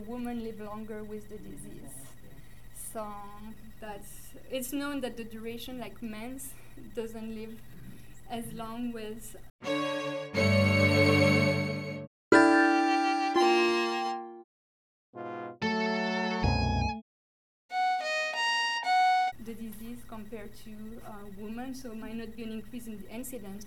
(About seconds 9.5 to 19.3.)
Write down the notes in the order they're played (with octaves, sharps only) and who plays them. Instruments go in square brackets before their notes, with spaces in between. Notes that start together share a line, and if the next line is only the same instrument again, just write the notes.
[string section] D3 C#5
G2 D3 A3 C#5 C#7
[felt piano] D4 E4 A4 [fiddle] G4 [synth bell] F6 G6 A6
[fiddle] A#3 C6 [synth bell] F4 G5
[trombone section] G#2 B2 F4
[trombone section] F#3 [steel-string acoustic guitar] A3 [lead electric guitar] A4
[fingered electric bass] C2 F#2 B2 [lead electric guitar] G#5
[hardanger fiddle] F#5
D#5
A#5
F#5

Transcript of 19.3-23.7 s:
the disease compared to uh, women. So it might not be an increase in the incidence,